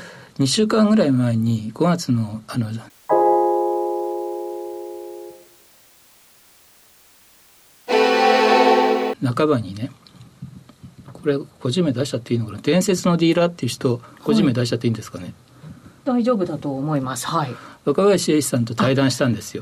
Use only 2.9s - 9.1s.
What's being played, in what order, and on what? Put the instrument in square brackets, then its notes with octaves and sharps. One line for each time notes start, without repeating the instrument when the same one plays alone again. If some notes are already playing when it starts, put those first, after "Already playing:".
[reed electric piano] F4 G#4 C5 D#5 G#5 B5
[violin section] A3 C4 F#4 G4 A4 B4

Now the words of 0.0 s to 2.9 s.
2週間ぐらい前に5月のあの